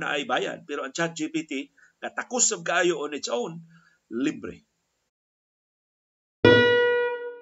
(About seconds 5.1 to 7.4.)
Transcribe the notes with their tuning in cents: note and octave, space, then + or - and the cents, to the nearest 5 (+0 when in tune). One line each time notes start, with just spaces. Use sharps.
B4 -35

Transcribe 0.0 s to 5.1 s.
na ay bayad, pero ang chat GPT, katakos sa kaayo on its own, libre.